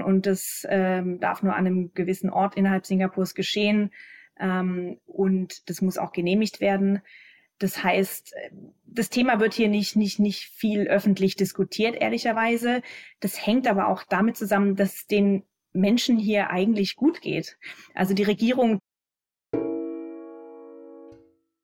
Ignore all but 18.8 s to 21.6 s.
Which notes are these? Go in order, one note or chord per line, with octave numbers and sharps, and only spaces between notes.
C#4 E4 A#4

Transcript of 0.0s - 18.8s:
und das ähm, darf nur an einem gewissen Ort innerhalb Singapurs geschehen. Ähm, und das muss auch genehmigt werden. Das heißt, das Thema wird hier nicht, nicht, nicht viel öffentlich diskutiert, ehrlicherweise. Das hängt aber auch damit zusammen, dass den Menschen hier eigentlich gut geht. Also die Regierung